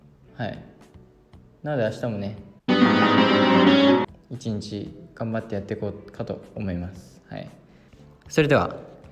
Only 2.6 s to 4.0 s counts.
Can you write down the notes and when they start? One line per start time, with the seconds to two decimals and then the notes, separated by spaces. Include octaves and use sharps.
2.69 G2 B3
2.82 A2
2.85 G#2
3.02 G#2
3.17 G#2 C4
3.30 G2
3.42 F#2
3.54 G2
3.67 G#2 C#4
3.87 B2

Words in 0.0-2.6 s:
はい。なので明日もね